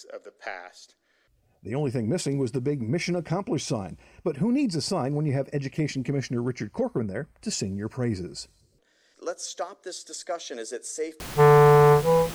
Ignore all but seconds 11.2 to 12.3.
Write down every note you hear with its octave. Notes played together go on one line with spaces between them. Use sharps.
D3
E3